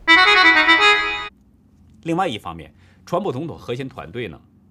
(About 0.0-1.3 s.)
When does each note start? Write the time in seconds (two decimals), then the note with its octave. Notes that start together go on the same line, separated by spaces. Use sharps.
0.08 E4
0.17 F#4
0.26 G#4
0.35 F#4
0.44 E4
0.56 D#4
0.68 E4
0.80 G#4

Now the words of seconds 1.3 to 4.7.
另外一方面，川普总统核心团队呢，